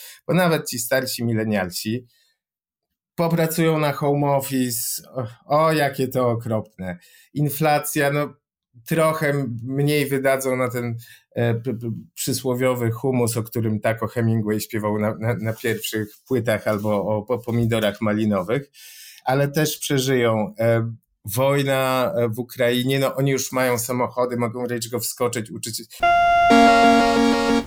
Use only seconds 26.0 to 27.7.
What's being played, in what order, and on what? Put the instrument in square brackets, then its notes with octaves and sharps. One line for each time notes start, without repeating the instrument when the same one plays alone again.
[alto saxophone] F5
[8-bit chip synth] A#3 C#4 A#4